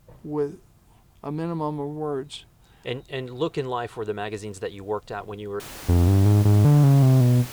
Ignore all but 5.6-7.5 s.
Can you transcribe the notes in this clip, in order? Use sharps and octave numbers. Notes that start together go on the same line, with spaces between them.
F2
G2
G#2
G#2
D3
C#3
C3
B2